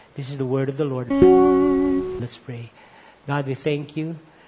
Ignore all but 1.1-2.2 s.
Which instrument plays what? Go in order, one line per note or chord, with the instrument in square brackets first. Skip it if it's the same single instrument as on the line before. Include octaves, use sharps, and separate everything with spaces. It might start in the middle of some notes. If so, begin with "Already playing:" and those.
Already playing: [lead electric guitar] C#4
[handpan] F#4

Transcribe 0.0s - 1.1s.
This is the word of the Lord.